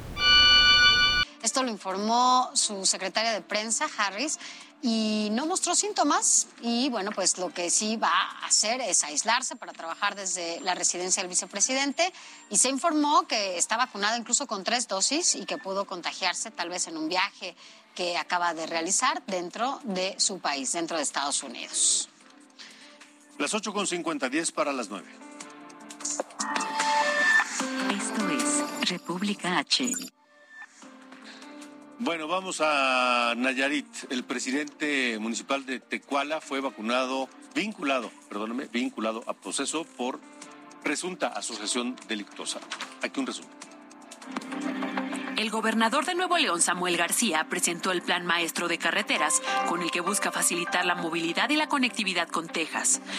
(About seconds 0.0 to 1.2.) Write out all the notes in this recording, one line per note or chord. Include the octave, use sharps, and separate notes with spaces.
D6 F#6